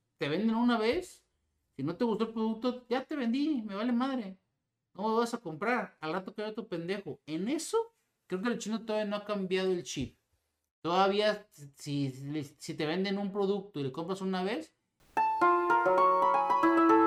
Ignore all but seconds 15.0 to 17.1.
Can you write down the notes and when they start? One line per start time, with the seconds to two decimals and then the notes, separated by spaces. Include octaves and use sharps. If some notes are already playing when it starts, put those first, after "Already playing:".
15.17 A5
15.41 F4
15.70 A#4
15.85 F#3
15.98 C#6
16.22 B5
16.34 G#5
16.50 B5
16.63 E4
16.77 E5
16.89 A4